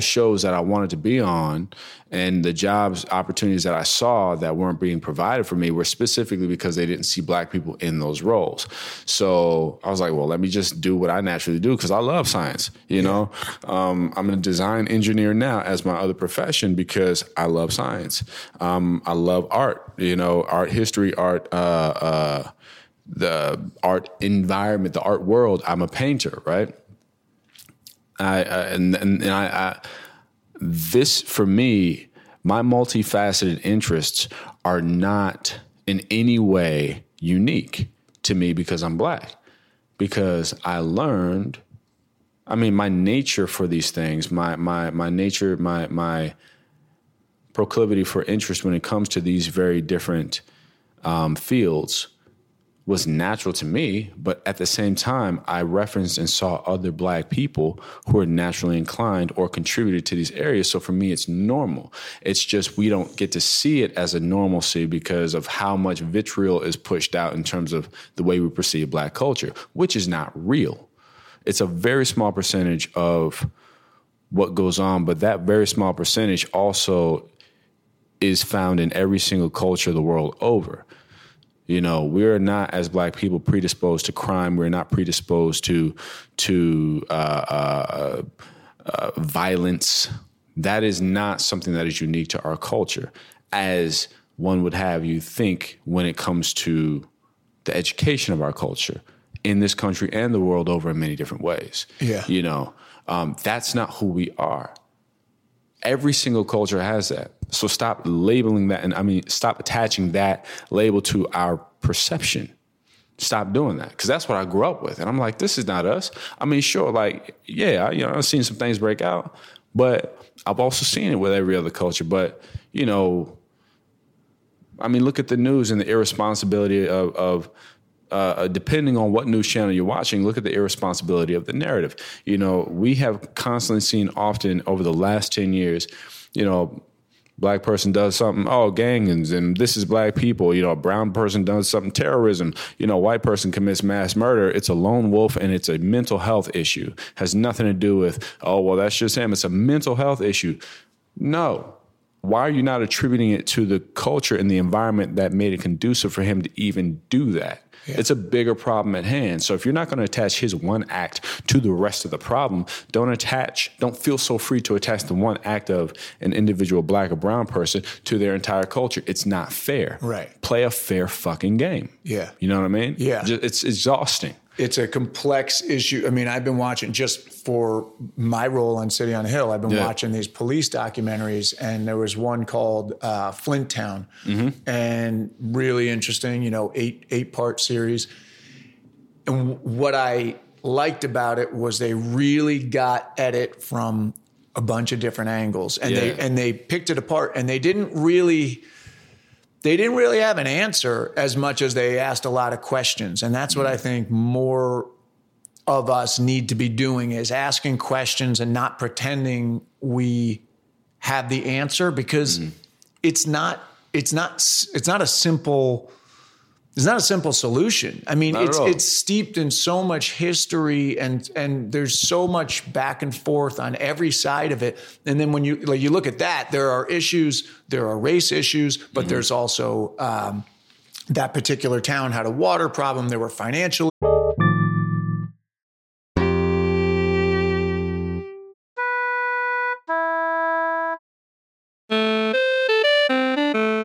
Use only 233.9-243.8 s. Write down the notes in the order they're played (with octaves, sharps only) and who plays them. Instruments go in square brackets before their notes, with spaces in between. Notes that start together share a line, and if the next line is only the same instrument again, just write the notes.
[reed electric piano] D2 G#4 A4 D5 D#5
A2 D#3 F3 D6 A6
[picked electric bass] F2 [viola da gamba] G4
[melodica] B4
E4
[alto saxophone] A3
C5
A4
D5
C4
D4
A3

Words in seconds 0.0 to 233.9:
shows that I wanted to be on and the jobs opportunities that I saw that weren't being provided for me were specifically because they didn't see black people in those roles. So I was like, well, let me just do what I naturally do because I love science. You know, um, I'm a design engineer now as my other profession because I love science. Um, I love art. You know, art history, art. Uh, uh, the art environment, the art world. I'm a painter, right? I, I and and, and I, I this for me, my multifaceted interests are not in any way unique to me because I'm black. Because I learned, I mean, my nature for these things, my my my nature, my my proclivity for interest when it comes to these very different um, fields was natural to me, but at the same time, I referenced and saw other black people who are naturally inclined or contributed to these areas. So for me, it's normal. It's just we don't get to see it as a normalcy because of how much vitriol is pushed out in terms of the way we perceive black culture, which is not real. It's a very small percentage of what goes on, but that very small percentage also is found in every single culture the world over. You know, we're not as black people predisposed to crime. We're not predisposed to to uh, uh, uh, violence. That is not something that is unique to our culture, as one would have you think when it comes to the education of our culture in this country and the world over in many different ways. Yeah, you know, um, that's not who we are. Every single culture has that. So stop labeling that, and I mean, stop attaching that label to our perception. Stop doing that because that's what I grew up with, and I'm like, this is not us. I mean, sure, like, yeah, I, you know, I've seen some things break out, but I've also seen it with every other culture. But you know, I mean, look at the news and the irresponsibility of, of uh, depending on what news channel you're watching, look at the irresponsibility of the narrative. You know, we have constantly seen often over the last 10 years, you know, black person does something, oh, gangs, and this is black people. You know, a brown person does something, terrorism. You know, white person commits mass murder. It's a lone wolf and it's a mental health issue. Has nothing to do with, oh, well, that's just him. It's a mental health issue. No, why are you not attributing it to the culture and the environment that made it conducive for him to even do that? Yeah. It's a bigger problem at hand. So if you're not going to attach his one act to the rest of the problem, don't attach, don't feel so free to attach the one act of an individual black or brown person to their entire culture. It's not fair. Right. Play a fair fucking game. Yeah. You know what I mean? Yeah. It's exhausting it's a complex issue. I mean, I've been watching just for my role on City on Hill. I've been yeah. watching these police documentaries, and there was one called uh, Flint Town, mm-hmm. and really interesting. You know, eight eight part series. And what I liked about it was they really got at it from a bunch of different angles, and yeah. they and they picked it apart, and they didn't really they didn't really have an answer as much as they asked a lot of questions. And that's what I think more of us need to be doing is asking questions and not pretending we have the answer because mm-hmm. it's not it's not it's not a simple it's not a simple solution. I mean, not it's it's steeped in so much history and and there's so much back and forth on every side of it. And then when you like you look at that, there are issues, there are race issues, but mm-hmm. there's also um, that particular town had a water problem. There were financial